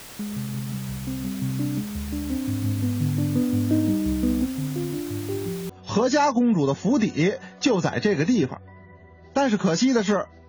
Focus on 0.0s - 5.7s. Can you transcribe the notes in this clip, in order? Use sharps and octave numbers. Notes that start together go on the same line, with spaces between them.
G#3
C3
C3
G3
C2
C4
G3
C3
D4
G#3
D2
D4
C4
G#2
G#2
B3
D3
D4
B3
G#2
D#4
G3
C2
B3
C4
D3
F4
D4
G#2
G4
F3